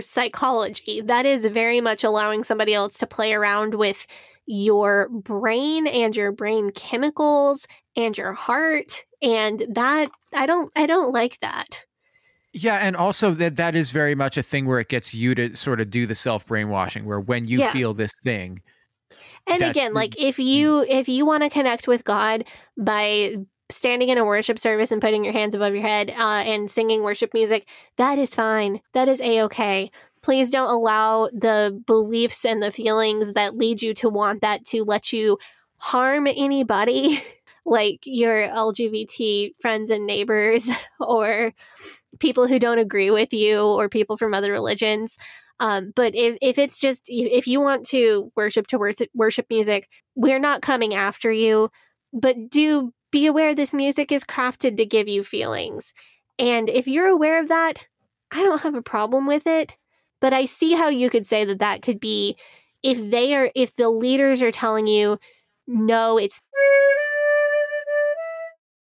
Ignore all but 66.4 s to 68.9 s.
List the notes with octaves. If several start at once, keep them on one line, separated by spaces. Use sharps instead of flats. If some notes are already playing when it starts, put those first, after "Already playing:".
C#5
D5
D5
E5